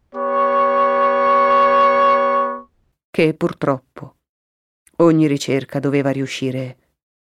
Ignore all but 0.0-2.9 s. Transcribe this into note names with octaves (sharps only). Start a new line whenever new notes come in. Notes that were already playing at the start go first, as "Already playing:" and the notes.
B3 G4 C#5 C#6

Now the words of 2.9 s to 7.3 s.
che purtroppo ogni ricerca doveva riuscire